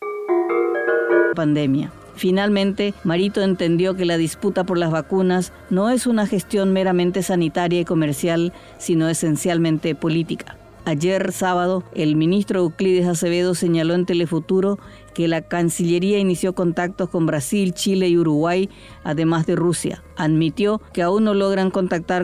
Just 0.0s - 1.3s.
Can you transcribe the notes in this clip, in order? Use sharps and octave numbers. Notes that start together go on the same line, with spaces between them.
G#4
F4 F#4 E5 F#5
G4 G#4 A#4 B4
D5
F#4 A#4 C5 D#5 C#6
F4 G#4 A4 C5 D5 D#5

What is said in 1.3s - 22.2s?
pandemia. Finalmente, Marito entendió que la disputa por las vacunas no es una gestión meramente sanitaria y comercial, sino esencialmente política. Ayer sábado, el ministro Euclides Acevedo señaló en Telefuturo que la Cancillería inició contactos con Brasil, Chile y Uruguay, además de Rusia. Admitió que aún no logran contactar